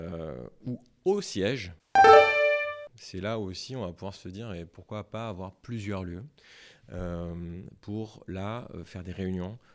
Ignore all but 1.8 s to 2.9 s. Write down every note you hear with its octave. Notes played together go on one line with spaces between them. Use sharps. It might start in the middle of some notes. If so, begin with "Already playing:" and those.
G5
A4
D5